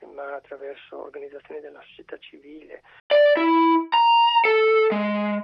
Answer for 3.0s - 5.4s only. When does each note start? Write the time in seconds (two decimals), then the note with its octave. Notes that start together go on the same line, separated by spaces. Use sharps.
3.11 D5
3.37 E4
3.94 A#5
4.45 A4
4.92 G#3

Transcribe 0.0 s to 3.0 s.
ma attraverso organizzazioni della società civile,